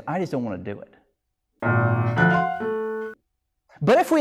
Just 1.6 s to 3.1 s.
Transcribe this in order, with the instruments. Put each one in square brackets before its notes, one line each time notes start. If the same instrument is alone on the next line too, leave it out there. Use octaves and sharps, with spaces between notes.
[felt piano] G#1 A#2
D2 F3 F#6
F5 F#5 C6
A3